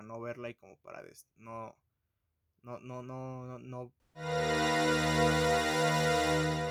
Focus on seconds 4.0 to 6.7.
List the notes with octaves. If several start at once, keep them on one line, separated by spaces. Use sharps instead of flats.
D#2 D#3 B4 F5 A#6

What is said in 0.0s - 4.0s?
no verla y como para no, no, no, no, no